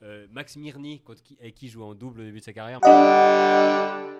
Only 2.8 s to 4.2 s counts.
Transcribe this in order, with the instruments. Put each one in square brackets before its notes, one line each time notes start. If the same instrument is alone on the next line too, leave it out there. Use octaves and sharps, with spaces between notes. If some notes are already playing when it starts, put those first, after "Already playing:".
[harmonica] D3 G3 [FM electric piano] D4 D#5 F#5